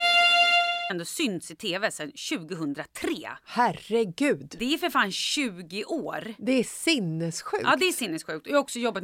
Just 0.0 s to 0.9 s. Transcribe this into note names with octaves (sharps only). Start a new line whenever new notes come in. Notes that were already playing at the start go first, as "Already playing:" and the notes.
Already playing: F5